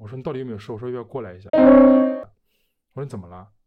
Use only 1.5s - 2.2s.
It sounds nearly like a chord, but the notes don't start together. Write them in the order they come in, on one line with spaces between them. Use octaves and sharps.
D#4 C4 D4 C#5